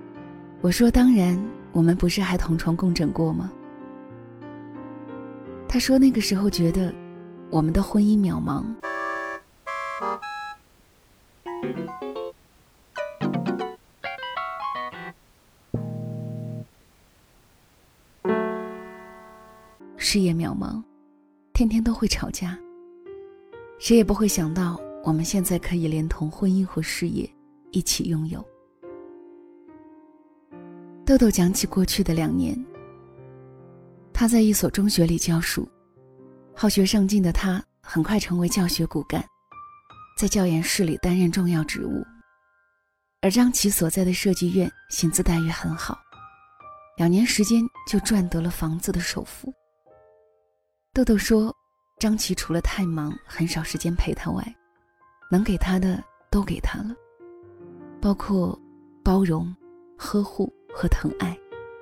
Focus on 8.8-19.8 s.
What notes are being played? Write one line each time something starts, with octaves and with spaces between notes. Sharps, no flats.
E4 G4 C#5 D5
C#5 E5 C6 D6
G3 A#3 G#4
G#5 E6
F4 G#5 A#5 B5
D3 A3 B3 C4 F#4 G4
D3 F#3 A#3 E4 F4 B4
F#5 C6
C4 F#4 G#4 C#5
F4 A4 C5 C#6
D5 D#5 B5 F#6
D3 G3 B3 D#4 F4
C#3 F3 A#3
G3 A#3 C4 F4 F#4
F#4 A4 F#5 B5
C#5 F5 G5
C5 B5
E5 F#5 C#6 E6 F6
G#5 C6 C#6
B3 D#5 C#6
E3 F3 F#4 G4
A#2 D#3 G#3
F#3 A3